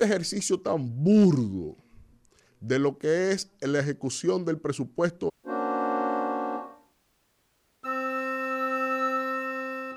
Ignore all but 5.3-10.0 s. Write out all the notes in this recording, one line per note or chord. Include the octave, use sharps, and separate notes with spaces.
A#3 C#4 D4 F#4 C5
C4 E6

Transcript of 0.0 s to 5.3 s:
ejercicio tan burdo de lo que es la ejecución del presupuesto